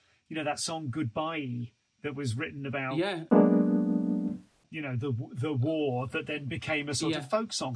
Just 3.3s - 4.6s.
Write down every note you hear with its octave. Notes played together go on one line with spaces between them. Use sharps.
F#3 G#3 A#3 B3 D4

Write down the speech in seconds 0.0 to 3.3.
you know, that song "Goodbye" that was written about, yeah.